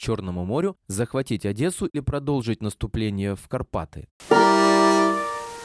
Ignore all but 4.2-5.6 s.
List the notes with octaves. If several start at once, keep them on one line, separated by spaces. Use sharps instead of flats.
G3 E4 A#4 D5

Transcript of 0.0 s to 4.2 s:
Черному морю, захватить Одессу и продолжить наступление в Карпаты.